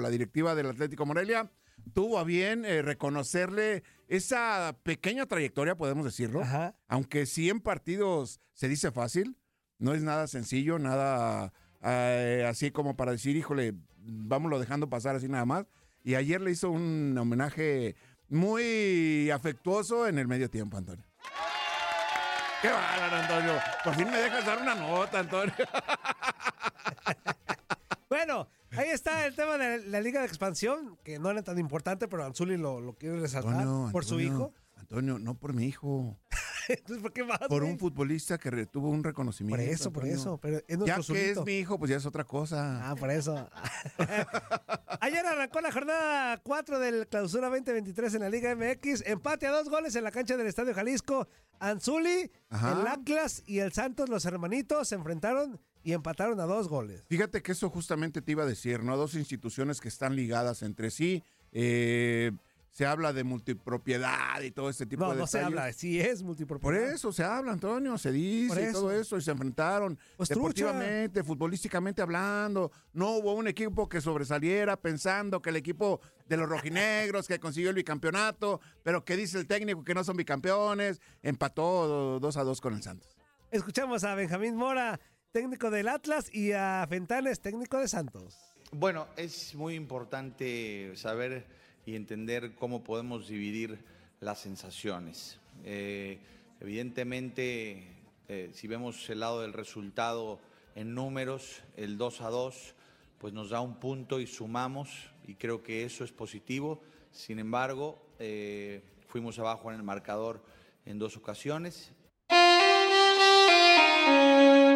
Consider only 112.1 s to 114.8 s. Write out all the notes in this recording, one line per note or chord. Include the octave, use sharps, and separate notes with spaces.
F4
G4
G4
G4
F4
D#4
C#4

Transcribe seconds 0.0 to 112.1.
La directiva del Atlético Morelia tuvo a bien eh, reconocerle esa pequeña trayectoria, podemos decirlo. Ajá. Aunque 100 partidos se dice fácil, no es nada sencillo, nada eh, así como para decir, híjole, vámonos dejando pasar así nada más. Y ayer le hizo un homenaje muy afectuoso en el medio tiempo, Antonio. ¡Qué bárbaro, Antonio! Por fin me dejas dar una nota, Antonio. Bueno, ahí está el tema de la Liga de Expansión, que no era tan importante, pero Anzuli lo, lo quiere resaltar por su hijo. Antonio, no por mi hijo, Entonces, ¿por qué más? por un futbolista que re- tuvo un Por reconocimiento. eso, por Antonio. eso. Pero es Ya nuestro que es mi hijo, pues ya es otra cosa. Ah, por eso. Ayer arrancó la jornada 4 del Clausura 2023 en la Liga MX. Empate a dos goles en la cancha del Estadio Jalisco. Anzuli, Ajá. el Atlas y el Santos, los hermanitos, se enfrentaron y empataron a dos goles. Fíjate que eso justamente te iba a decir, ¿no? Dos instituciones que están ligadas entre sí. Eh, se habla de multipropiedad y todo este tipo No, de no se detalles. habla, sí es Por multipropiedad. eso se habla, Antonio, se dice Por y todo eso, y se enfrentaron Pues, deportivamente, futbolísticamente hablando. No hubo un equipo que sobresaliera pensando que el equipo de los rojinegros que consiguió el bicampeonato, pero que dice el técnico que no son bicampeones, empató 2 a 2 con el Santos. Escuchamos a Benjamín Mora, técnico del Atlas, y a Fentanes, técnico de Santos. Bueno, es muy importante saber y entender cómo podemos dividir las sensaciones. Eh, evidentemente, eh, si vemos el lado del resultado en números, el 2 a 2, pues nos da un punto y sumamos, y creo que eso es positivo. Sin embargo, eh, fuimos abajo en el marcador en dos ocasiones.